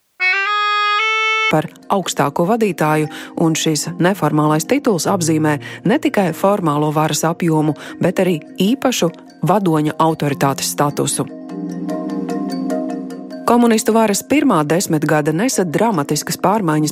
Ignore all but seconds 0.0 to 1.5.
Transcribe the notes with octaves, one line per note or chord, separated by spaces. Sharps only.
F#4
G4
G#4
A4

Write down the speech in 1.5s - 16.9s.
par augstāko vadītāju, un šis neformālais tituls apzīmē ne tikai formālo varas apjomu, bet arī īpašu vadoņa autoritātes statusu. Komunistu varas pirmā desmitgade nesa dramatiskas pārmaiņas